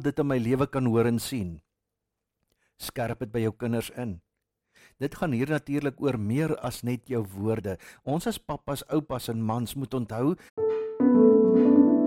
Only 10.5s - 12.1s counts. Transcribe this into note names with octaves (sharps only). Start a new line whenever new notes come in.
A4
B3
A3
B3
A3
B3
D4
D4
E4